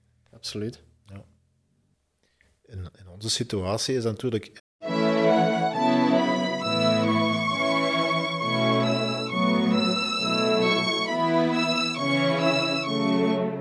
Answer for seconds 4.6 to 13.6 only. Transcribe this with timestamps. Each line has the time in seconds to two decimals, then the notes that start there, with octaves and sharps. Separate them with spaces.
4.85 E3 A3 C#4 E4 E5
5.29 F#5
5.73 C#3 F#3 B3 E4 A5
6.18 B5
6.63 A2 E3 B3 E4 E6
7.08 C#6
7.52 E3 C#4 E4
8.41 B2 A3 C#4 E4 C#6
8.85 E6
9.31 A2 F#3 B3 C#6
9.76 E6
10.19 B2 F#3 A3 E4
10.64 C#6
11.09 E3 B3 E4 B5
11.54 E6
11.97 C#3 E3 C#4 E4 C#6
12.42 E6
12.87 C#3 F#3 A3 C#6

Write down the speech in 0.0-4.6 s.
Absoluut. Ja. In, in onze situatie is natuurlijk,